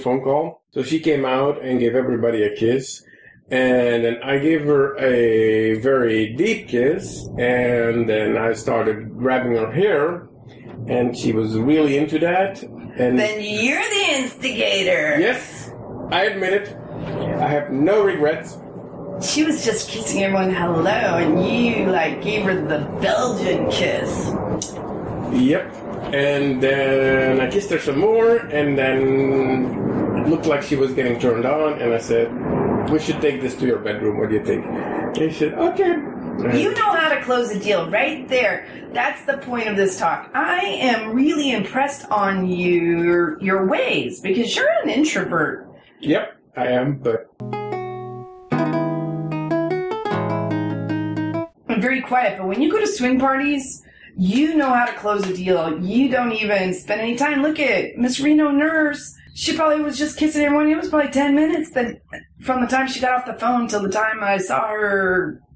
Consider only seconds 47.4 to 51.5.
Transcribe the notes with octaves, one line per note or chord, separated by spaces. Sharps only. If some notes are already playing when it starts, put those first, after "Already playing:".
Already playing: B2 G#3
G#4
F#4
D#3 G#3 B3 F#4
E4
D#4
E4
D#4
E4
F#4
A4
G#4
A2 E3 G#3 F#4
E4
D#4
C#4
D#4
D#4
E4